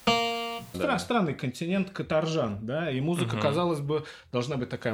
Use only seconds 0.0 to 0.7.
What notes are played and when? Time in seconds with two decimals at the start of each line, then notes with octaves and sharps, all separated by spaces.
0.07 A#3